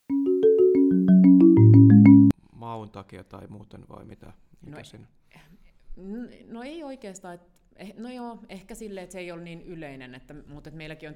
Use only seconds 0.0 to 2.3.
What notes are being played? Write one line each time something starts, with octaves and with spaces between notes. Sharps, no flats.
C#4
F#4
A4
F#4
C#4
F#3
F#3
C#4
E4
A2
C#4
G#3
C#4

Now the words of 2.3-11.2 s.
maun takia tai muuten vai mitä? mitä no, siinä? no ei oikeastaan, että no joo, ehkä silleen, että se ei ole niin yleinen, että, mutta että meilläkin on